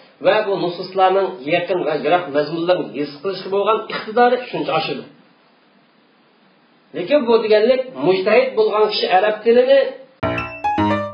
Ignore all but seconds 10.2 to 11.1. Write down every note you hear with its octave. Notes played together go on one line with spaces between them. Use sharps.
A#1
E7
G#5
G#2
D5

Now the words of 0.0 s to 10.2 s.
va bu nususlarning yaqin va yiroq mazmunlarini his qilishga bo'lgan iqtidori shuncha oshadi. Lekin bu deganlik mujtahid bo'lgan kishi arab tilini